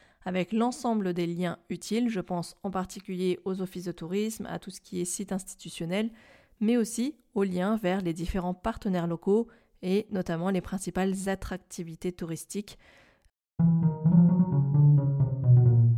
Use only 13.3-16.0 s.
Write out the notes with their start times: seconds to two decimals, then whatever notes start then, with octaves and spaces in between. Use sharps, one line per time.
13.59 E3
13.83 D#3
14.05 E3
14.12 F#3
14.17 F3
14.29 F#3
14.39 F#3
14.52 C#3
14.74 D3
14.98 C#3
15.20 C3
15.44 B2
15.57 B2
15.66 A#2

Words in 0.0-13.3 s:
avec l'ensemble des liens utiles, je pense en particulier aux offices de tourisme, à tout ce qui est site institutionnel, mais aussi aux liens vers les différents partenaires locaux et notamment les principales attractivités touristiques.